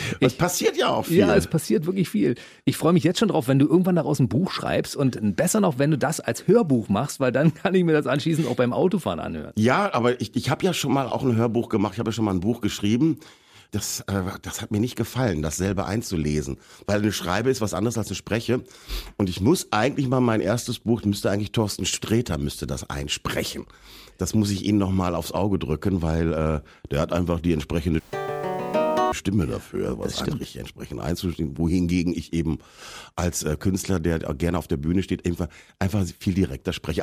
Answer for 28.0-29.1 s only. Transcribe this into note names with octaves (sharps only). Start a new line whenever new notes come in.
D3 G4
D3
F#3
B3
A#3 D#4
F#4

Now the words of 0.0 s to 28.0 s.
Es passiert ja auch viel. Ja, es passiert wirklich viel. Ich freue mich jetzt schon drauf, wenn du irgendwann daraus ein Buch schreibst und besser noch, wenn du das als Hörbuch machst, weil dann kann ich mir das anschließend auch beim Autofahren anhören. Ja, aber ich, ich habe ja schon mal auch ein Hörbuch gemacht, ich habe ja schon mal ein Buch geschrieben. Das, äh, das hat mir nicht gefallen, das selber einzulesen. Weil eine Schreibe ist was anderes als eine Spreche. Und ich muss eigentlich mal mein erstes Buch, müsste eigentlich Thorsten Sträter müsste das einsprechen. Das muss ich Ihnen nochmal aufs Auge drücken, weil äh, der hat einfach die entsprechende